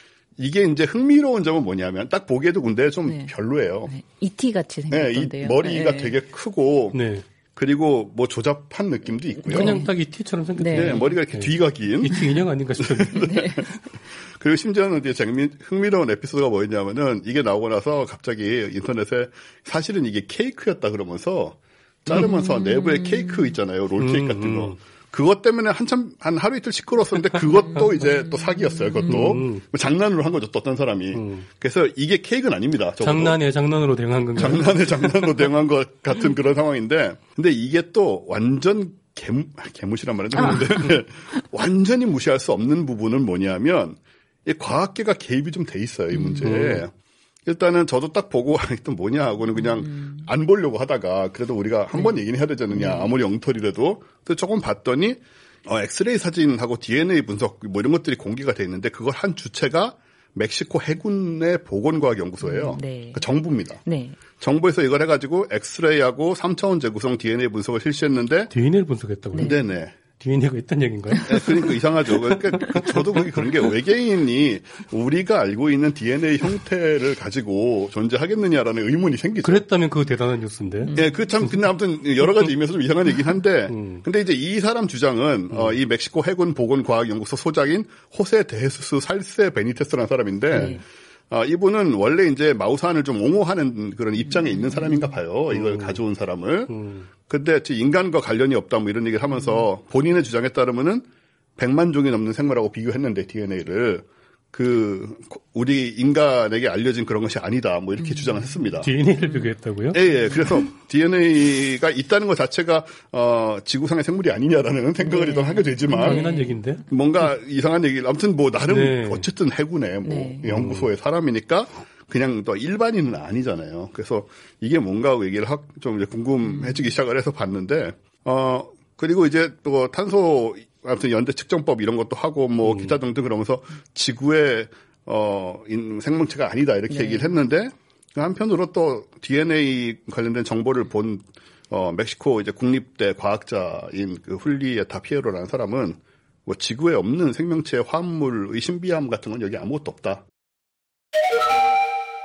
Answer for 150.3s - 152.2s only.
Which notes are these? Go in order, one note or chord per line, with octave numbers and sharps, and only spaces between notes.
D#5
F#5
A#4
E6
G5